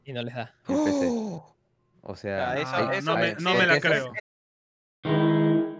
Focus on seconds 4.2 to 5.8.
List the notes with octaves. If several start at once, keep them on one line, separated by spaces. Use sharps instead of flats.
D#3 G#3 D#4 E4